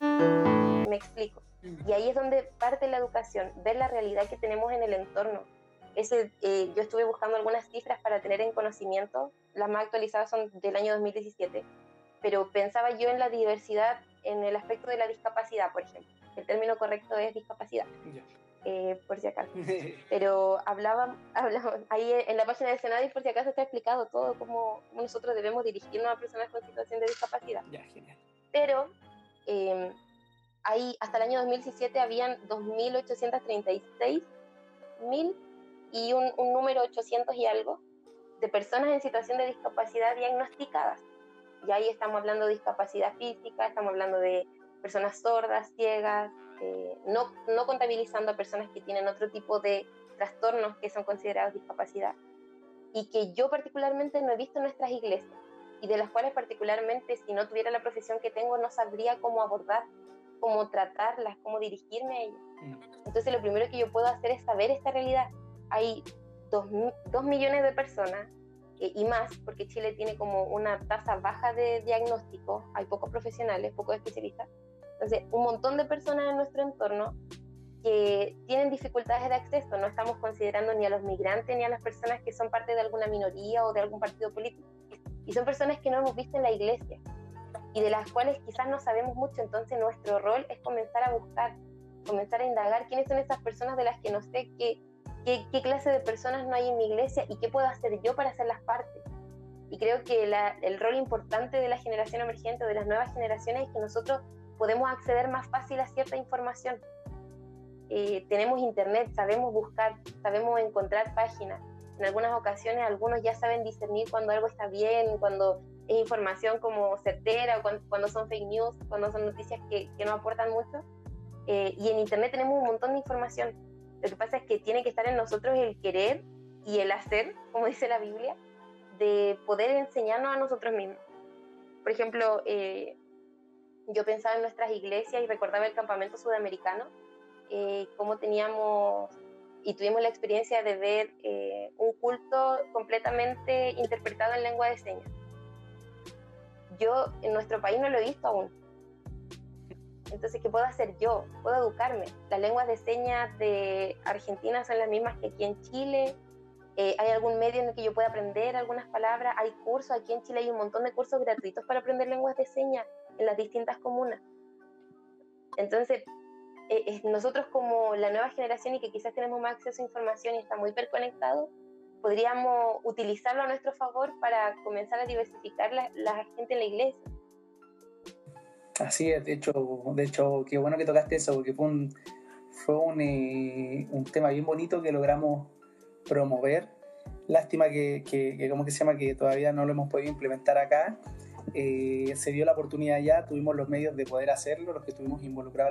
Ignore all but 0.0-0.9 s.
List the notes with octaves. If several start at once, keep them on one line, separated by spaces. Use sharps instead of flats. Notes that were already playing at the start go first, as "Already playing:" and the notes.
Already playing: D4
E3
A2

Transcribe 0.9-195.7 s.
me explico. Y ahí es donde parte la educación, ver la realidad que tenemos en el entorno. Ese, eh, yo estuve buscando algunas cifras para tener en conocimiento, las más actualizadas son del año 2017, pero pensaba yo en la diversidad en el aspecto de la discapacidad, por ejemplo. El término correcto es discapacidad, eh, por si acaso. Pero hablaba, hablaba, ahí en la página de Senadis, por si acaso está explicado todo cómo, nosotros debemos dirigirnos a personas con situación de discapacidad. Pero eh, ahí hasta el año 2017 habían 2.836 mil y un, un, número 800 y algo de personas en situación de discapacidad diagnosticadas. Y ahí estamos hablando de discapacidad física, estamos hablando de personas sordas, ciegas, eh, no, no contabilizando a personas que tienen otro tipo de trastornos que son considerados discapacidad. Y que yo particularmente no he visto en nuestras iglesias y de las cuales particularmente si no tuviera la profesión que tengo no sabría cómo abordar cómo tratarlas, cómo dirigirme a ellas. Mm. Entonces lo primero que yo puedo hacer es saber esta realidad. Hay dos, dos millones de personas eh, y más, porque Chile tiene como una tasa baja de diagnóstico, hay pocos profesionales, pocos especialistas. Entonces, un montón de personas en nuestro entorno que tienen dificultades de acceso, no estamos considerando ni a los migrantes ni a las personas que son parte de alguna minoría o de algún partido político. Y son personas que no hemos visto en la iglesia, y de las cuales quizás no sabemos mucho, entonces nuestro rol es comenzar a buscar, comenzar a indagar quiénes son esas personas de las que no sé qué, qué, qué clase de personas no hay en mi iglesia y qué puedo hacer yo para hacerlas parte. Y creo que el rol importante de la generación emergente de las nuevas generaciones es que nosotros podemos acceder más fácil a cierta información. Eh, tenemos internet, sabemos buscar, sabemos encontrar páginas. En algunas ocasiones algunos ya saben discernir cuando algo está bien, cuando información como certera, cuando, cuando son fake news, cuando son noticias que, que no aportan mucho. Eh, y en internet tenemos un montón de información. Lo que pasa es que tiene que estar en nosotros el querer y el hacer, como dice la Biblia, de poder enseñarnos a nosotros mismos. Por ejemplo, eh, yo pensaba en nuestras iglesias y recordaba el campamento sudamericano, eh, cómo teníamos y tuvimos la experiencia de ver eh, un culto completamente interpretado en lengua de señas. Yo en nuestro país no lo he visto aún. Entonces, ¿qué puedo hacer yo? Puedo educarme. Las lenguas de señas de Argentina son las mismas que aquí en Chile, eh, ¿Hay algún medio en el que yo pueda aprender algunas palabras? Hay cursos, aquí en Chile hay un montón de cursos gratuitos para aprender lenguas de señas en las distintas comunas. Entonces, eh, nosotros como la nueva generación y que quizás tenemos más acceso a información y está muy hiperconectados, podríamos utilizarlo a nuestro favor para comenzar a diversificar la, la gente en la iglesia. Así es, de hecho, de hecho, qué bueno que tocaste eso, porque fue un, fue un, eh, un tema bien bonito que logramos promover. Lástima que, que, ¿cómo que se llama? Que todavía no lo hemos podido implementar acá. Eh, se dio la oportunidad ya, tuvimos los medios de poder hacerlo, los que estuvimos involucrados